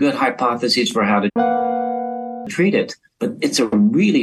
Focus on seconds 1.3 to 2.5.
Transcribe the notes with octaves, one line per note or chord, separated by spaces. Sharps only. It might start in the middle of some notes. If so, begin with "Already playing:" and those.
A#3 B4 F5 F#5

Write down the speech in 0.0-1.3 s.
good hypotheses for how to